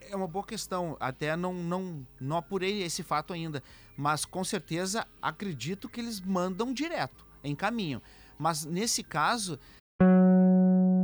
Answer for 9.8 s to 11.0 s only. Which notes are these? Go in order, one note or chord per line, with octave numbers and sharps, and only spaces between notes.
F#3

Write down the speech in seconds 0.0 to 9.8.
É uma boa questão. Até não, não, não apurei esse fato ainda. Mas com certeza acredito que eles mandam direto, em caminho. Mas nesse caso,